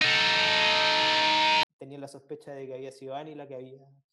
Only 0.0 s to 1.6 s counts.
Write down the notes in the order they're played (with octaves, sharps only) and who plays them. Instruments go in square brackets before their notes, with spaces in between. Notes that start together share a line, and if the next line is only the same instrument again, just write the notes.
[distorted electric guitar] D#4 A4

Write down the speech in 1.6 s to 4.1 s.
tenían la sospecha de que había sido Annie la que había